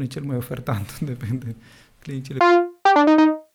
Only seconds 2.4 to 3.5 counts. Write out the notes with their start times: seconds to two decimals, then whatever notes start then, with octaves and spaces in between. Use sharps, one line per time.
2.41 F4
2.85 G4
2.96 D4
3.07 D#4
3.18 D#4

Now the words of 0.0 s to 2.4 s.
e cel mai ofertant, depinde. Clinicile